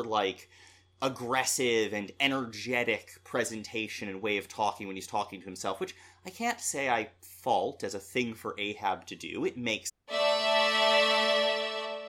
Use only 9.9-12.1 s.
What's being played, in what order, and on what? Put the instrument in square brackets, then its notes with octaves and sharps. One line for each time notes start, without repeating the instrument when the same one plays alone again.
[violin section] A3 D5 E5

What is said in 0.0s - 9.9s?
like aggressive and energetic presentation and way of talking when he's talking to himself, which I can't say I fault as a thing for Ahab to do. It makes